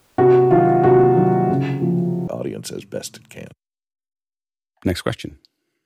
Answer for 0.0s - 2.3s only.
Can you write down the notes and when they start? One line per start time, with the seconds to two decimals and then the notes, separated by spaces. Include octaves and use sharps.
0.18 C3 F#4
0.51 D#3 F#3 F4
0.84 C3 F#4
1.16 D#3 F#3
1.49 C#3
1.81 F3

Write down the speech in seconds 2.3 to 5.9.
audience as best it can. Next question.